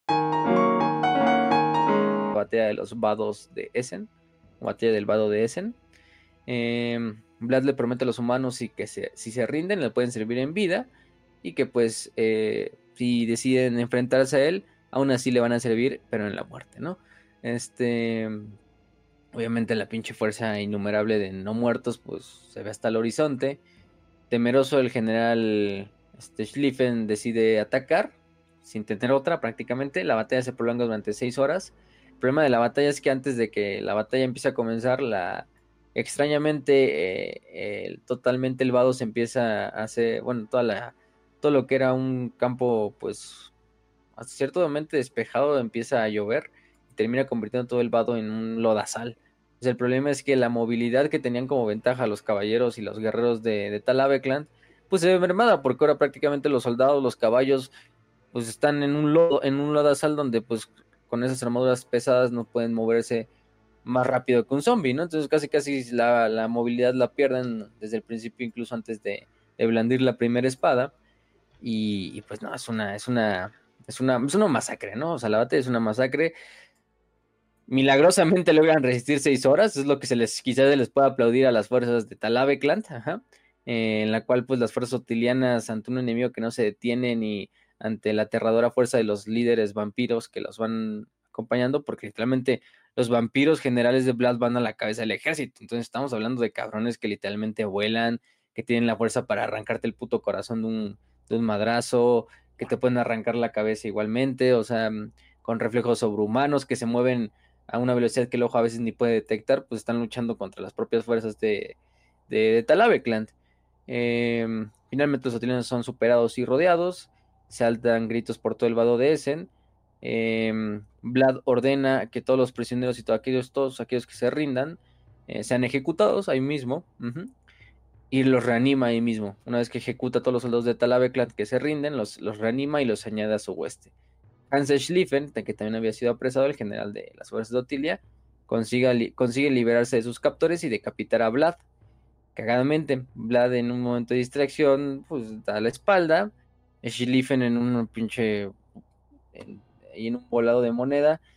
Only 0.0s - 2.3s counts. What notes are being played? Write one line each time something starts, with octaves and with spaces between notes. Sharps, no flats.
D#3 G#5
A#5
F#3 A#3 C#4
C#6
D#3 G#5
F#5
C#4
A#3
F#5
D#3 G#5
A#5
G#3 C#4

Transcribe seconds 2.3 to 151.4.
batalla de los vados de Essen, o batalla del vado de Essen. Em, Vlad le promete a los humanos y que si se rinden le pueden servir en vida y que pues eh, si deciden enfrentarse a él, aún así le van a servir, pero en la muerte, ¿no? Este, obviamente la pinche fuerza innumerable de no muertos, pues se ve hasta el horizonte. Temeroso el general Schlieffen decide atacar sin tener otra prácticamente. La batalla se prolonga durante seis horas. El problema de la batalla es que antes de que la batalla empiece a comenzar, la extrañamente eh, totalmente el vado se empieza a hacer, bueno, toda la, todo lo que era un campo, pues, hasta cierto momento despejado empieza a llover y termina convirtiendo todo el vado en un lodazal. Pues el problema es que la movilidad que tenían como ventaja los caballeros y los guerreros de, de Talavekland, pues se ve mermada, porque ahora prácticamente los soldados, los caballos pues están en un lodo, en un lodazal donde pues con esas armaduras pesadas no pueden moverse más rápido que un zombie, ¿no? Entonces casi casi la, movilidad la pierden desde el principio, incluso antes de, blandir la primera espada. Y, pues no, es una, es una, es una, es una masacre, ¿no? O sea, la batalla es una masacre. Milagrosamente logran resistir seis horas, es lo que se les, quizás se les pueda aplaudir a las fuerzas de Talavekland, ajá, eh, en la cual pues las fuerzas otilianas ante un enemigo que no se detiene ni ante la aterradora fuerza de los líderes vampiros que los van acompañando, porque literalmente los vampiros generales de Blood van a la cabeza del ejército. Entonces estamos hablando de cabrones que literalmente vuelan, que tienen la fuerza para arrancarte el puto corazón de un, de un madrazo, que te pueden arrancar la cabeza igualmente, o sea, con reflejos sobrehumanos que se mueven a una velocidad que el ojo a veces ni puede detectar, pues están luchando contra las propias fuerzas de, de, Talavekland. Em, finalmente los atilianos son superados y rodeados saltan gritos por todo el vado de Essen. Em, Vlad ordena que todos los prisioneros y todos aquellos, todos aquellos que se rindan eh, sean ejecutados ahí mismo. y los reanima ahí mismo. Una vez que ejecuta a todos los soldados de Talavekland que se rinden, los, los reanima y los añade a su hueste. Hans Schlieffen, que también había sido apresado, el general de las fuerzas de Otilia, consigue, consigue liberarse de sus captores y decapitar a Vlad. Cagadamente, Vlad en un momento de distracción, pues da la espalda Schlieffen en un pinche. En, en un volado de moneda,